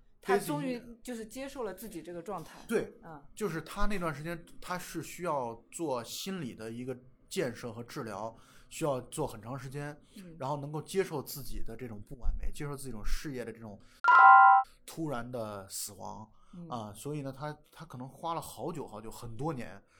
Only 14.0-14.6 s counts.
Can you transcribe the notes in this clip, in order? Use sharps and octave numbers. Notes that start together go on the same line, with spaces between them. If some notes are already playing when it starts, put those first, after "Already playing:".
G5 B5 C6 E6 F6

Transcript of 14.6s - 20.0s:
突然的死亡啊，所以呢，他他可能花了好久好久很多年，